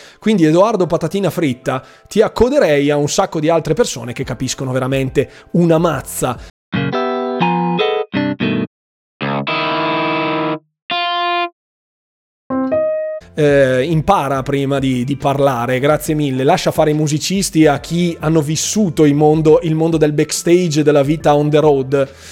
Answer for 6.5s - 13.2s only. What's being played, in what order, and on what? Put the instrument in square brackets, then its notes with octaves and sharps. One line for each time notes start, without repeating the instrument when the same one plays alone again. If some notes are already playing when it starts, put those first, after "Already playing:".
[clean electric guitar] F#2 A#2 C#3 A#3
B3 G4 E5
F3 B3 F4 G#5 A#5
G#4 A4 B4 D#5 F#5
G2 C3 D4
G2 B2 D#3 A3
[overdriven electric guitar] C#2
D#3 E4
F4
[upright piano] C4
D#5